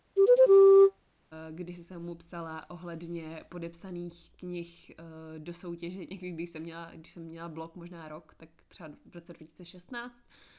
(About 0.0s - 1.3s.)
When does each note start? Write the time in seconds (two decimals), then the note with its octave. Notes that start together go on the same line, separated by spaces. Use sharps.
0.17 G4
0.27 B4
0.37 C5
0.48 G4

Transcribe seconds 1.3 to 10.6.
když jsem mu psala ohledně podepsaných knih uh, do soutěže, někdy když jsem, měla, když jsem měla blog možná rok, tak třeba v roce 2016